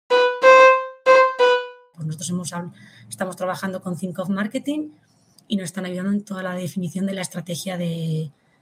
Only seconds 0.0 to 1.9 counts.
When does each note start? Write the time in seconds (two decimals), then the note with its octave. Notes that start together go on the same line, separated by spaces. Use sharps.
0.11 B4
0.43 C5
1.06 C5
1.39 B4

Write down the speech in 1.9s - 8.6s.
Pues nosotros hemos, estamos trabajando con Think of Marketing y nos están ayudando en toda la definición de la estrategia de,